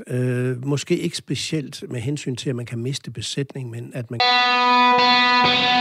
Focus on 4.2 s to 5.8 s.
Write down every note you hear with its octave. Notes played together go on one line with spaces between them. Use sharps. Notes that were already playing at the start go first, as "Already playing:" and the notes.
Already playing: B3
B3
B3